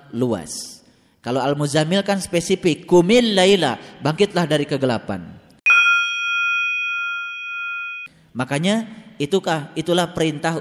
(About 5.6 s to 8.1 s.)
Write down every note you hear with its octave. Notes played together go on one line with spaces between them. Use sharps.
F6 D#7